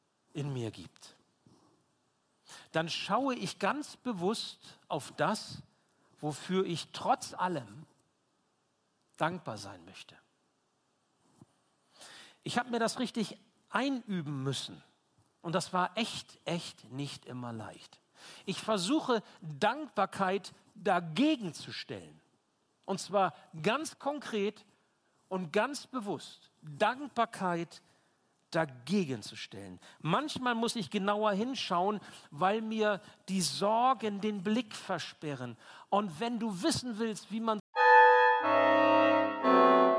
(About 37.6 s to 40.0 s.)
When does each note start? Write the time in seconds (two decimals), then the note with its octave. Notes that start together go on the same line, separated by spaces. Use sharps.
37.75 B4 D#5 G#5 A5
38.43 G#2 C#4 D#4 E5 A#5
39.42 F#3 A3 B3 C4 G4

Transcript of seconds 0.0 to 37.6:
in mir gibt? Dann schaue ich ganz bewusst auf das, wofür ich trotz allem dankbar sein möchte. Ich habe mir das richtig einüben müssen. Und das war echt, echt nicht immer leicht. Ich versuche Dankbarkeit dagegen zu stellen. Und zwar ganz konkret und ganz bewusst. Dankbarkeit dagegen zu stellen. Manchmal muss ich genauer hinschauen, weil mir die Sorgen den Blick versperren. Und wenn du wissen willst, wie man